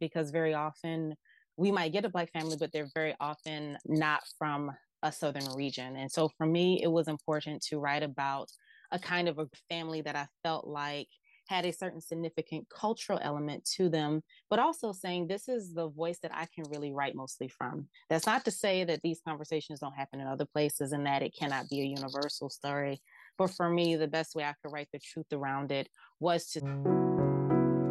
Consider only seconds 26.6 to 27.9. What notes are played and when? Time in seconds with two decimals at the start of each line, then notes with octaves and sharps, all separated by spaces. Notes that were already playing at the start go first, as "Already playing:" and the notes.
Already playing: C#3
26.85 F#3 B3 E4
27.18 C#3
27.50 F#3 B3 E4